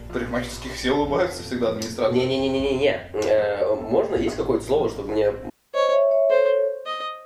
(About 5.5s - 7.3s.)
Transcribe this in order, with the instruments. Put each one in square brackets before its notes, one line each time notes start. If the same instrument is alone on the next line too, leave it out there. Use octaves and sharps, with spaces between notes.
[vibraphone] C5 D#5 [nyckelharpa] C#5
[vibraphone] C#5 E5
C#5 E5
[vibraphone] A4 C#5 [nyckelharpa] C5
[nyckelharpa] D#5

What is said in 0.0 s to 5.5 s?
В парикмахерских все улыбаются всегда администраторы. Не-не-не-не-не. Э, можно есть какое-то слово, чтобы мне